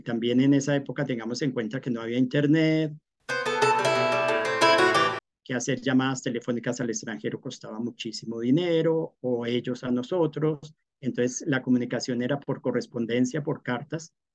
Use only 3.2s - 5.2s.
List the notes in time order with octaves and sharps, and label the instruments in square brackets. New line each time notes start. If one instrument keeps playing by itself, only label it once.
[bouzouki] B3 C5
B3 A4
B2 A4
G3
E4
B2
G3
A2
C4
A2 E4
A2 F#4
E3 G4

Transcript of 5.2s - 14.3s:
que hacer llamadas telefónicas al extranjero costaba muchísimo dinero o ellos a nosotros. Entonces la comunicación era por correspondencia, por cartas,